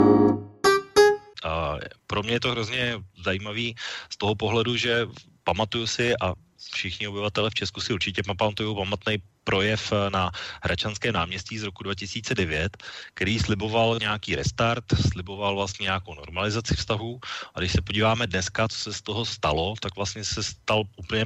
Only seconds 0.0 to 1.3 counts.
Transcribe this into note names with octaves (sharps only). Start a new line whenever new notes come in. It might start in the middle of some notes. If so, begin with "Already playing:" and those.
Already playing: A#1 G#2 G#3
G4
G#4